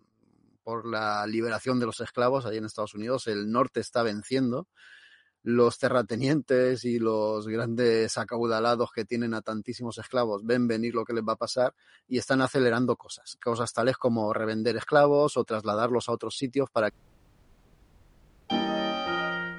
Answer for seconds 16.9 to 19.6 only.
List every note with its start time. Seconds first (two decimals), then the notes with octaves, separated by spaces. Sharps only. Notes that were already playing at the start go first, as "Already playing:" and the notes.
18.51 E3 G3 A#3 C#4 A4 D#5 G5
19.06 F3 A#4 G7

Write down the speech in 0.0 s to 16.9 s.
por la liberación de los esclavos ahí en Estados Unidos. El norte está venciendo los terratenientes y los grandes acaudalados que tienen a tantísimos esclavos ven venir lo que les va a pasar y están acelerando cosas, cosas tales como revender esclavos o trasladarlos a otros sitios para